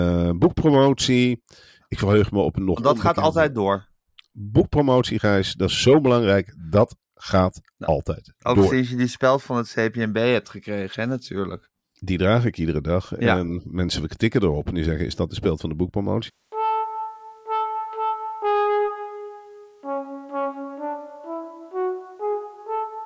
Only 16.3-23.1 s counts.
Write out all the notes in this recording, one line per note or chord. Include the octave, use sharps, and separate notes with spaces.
A4
A4
A4
G#4
C#4
C#4
D4
E4
F#4
G#4
A4